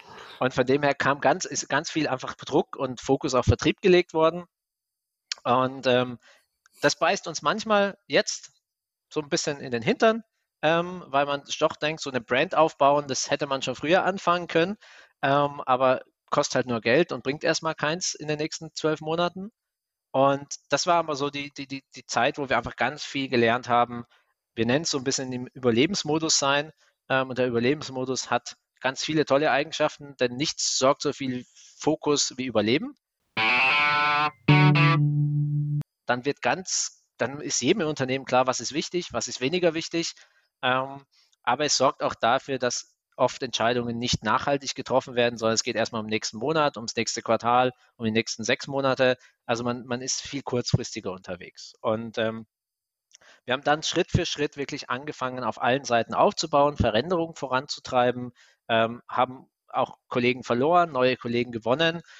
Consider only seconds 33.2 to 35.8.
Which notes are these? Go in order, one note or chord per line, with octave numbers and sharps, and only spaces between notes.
A2
B2
C3
D3
D3 F#3
E3